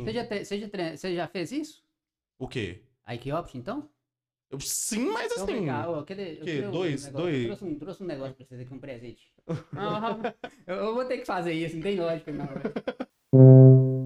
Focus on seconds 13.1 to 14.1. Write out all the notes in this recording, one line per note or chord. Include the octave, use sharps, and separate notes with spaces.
C3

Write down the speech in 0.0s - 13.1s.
Não- Você já, te- você, já tre- você já fez isso? O quê? Ike Option, então? Eu, sim, mas Então, assim. cá, ó, cadê- eu quê? queria um Dois- dois- Eu trouxe um, trouxe um negócio pra vocês aqui, um presente. Eu, eu vou ter que fazer isso, não tem lógica, não. velho.